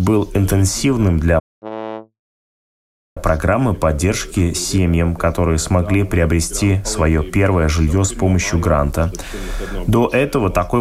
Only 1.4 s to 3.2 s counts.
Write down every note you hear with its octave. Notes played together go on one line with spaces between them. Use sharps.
A2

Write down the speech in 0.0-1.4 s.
был интенсивным для